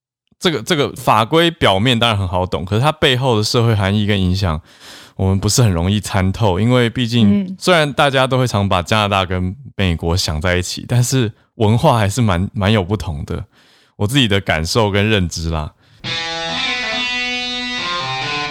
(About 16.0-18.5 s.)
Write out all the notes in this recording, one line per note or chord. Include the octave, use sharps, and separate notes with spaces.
E3
B3
C4
B3
A3
B3
F3
C3
D3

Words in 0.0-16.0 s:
这个这个法规表面当然很好懂，可是它背后的社会含义跟影响，我们不是很容易参透。因为毕竟虽然大家都会常把加拿大跟美国想在一起，但是文化还是蛮蛮有不同的。我自己的感受跟认知啦。